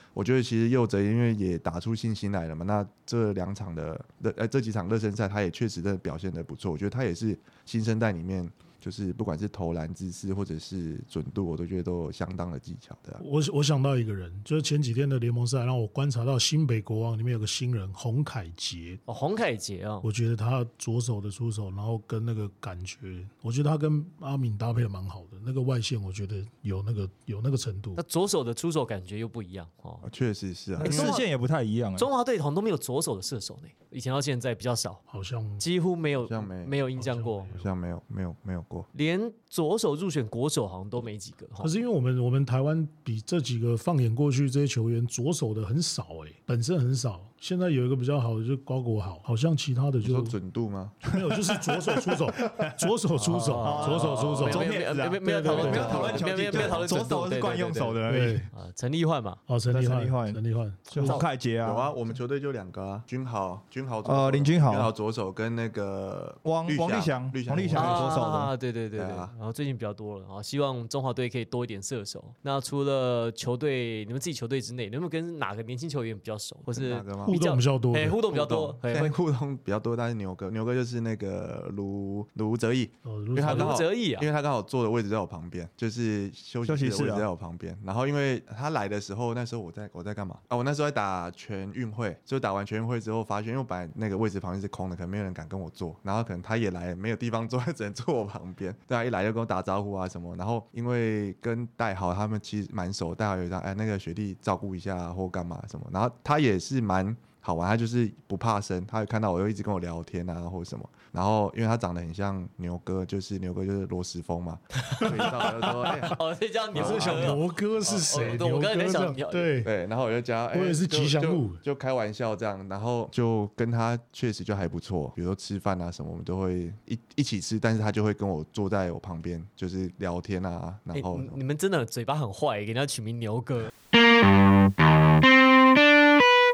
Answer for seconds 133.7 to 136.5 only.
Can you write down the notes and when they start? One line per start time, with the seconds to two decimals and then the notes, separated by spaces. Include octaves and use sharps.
133.94 A#3
134.22 G2
134.79 D#2
135.23 C4
135.77 D4
136.20 B4